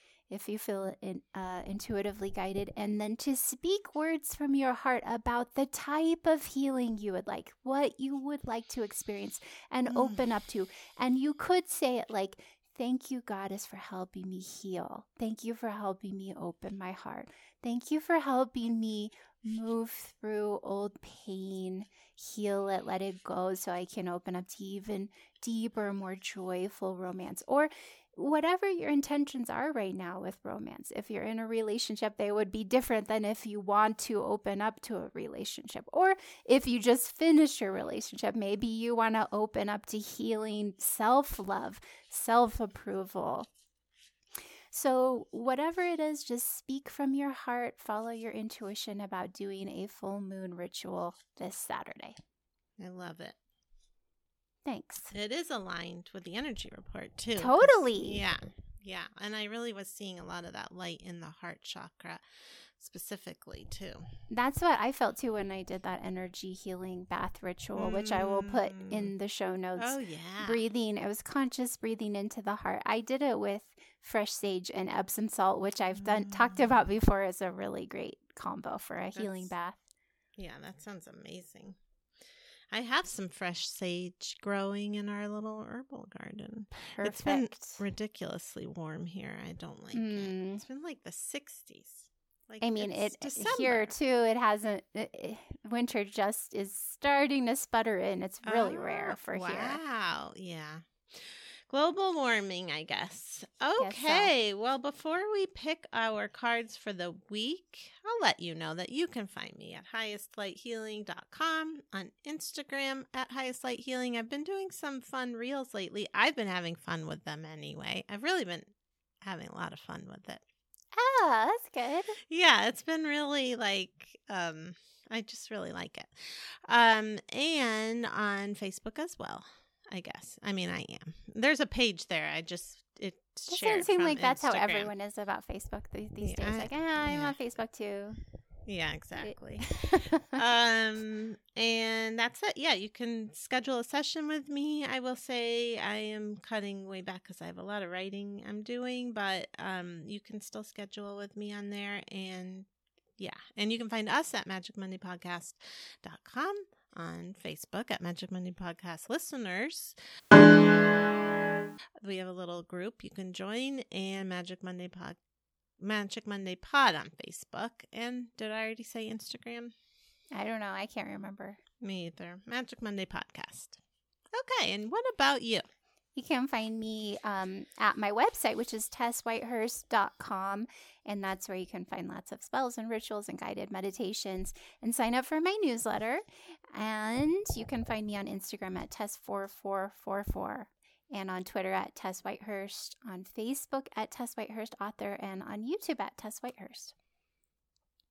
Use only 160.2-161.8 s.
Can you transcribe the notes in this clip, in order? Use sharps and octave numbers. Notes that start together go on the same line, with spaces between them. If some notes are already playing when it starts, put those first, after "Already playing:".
E3 G#3 D4 C6 F#6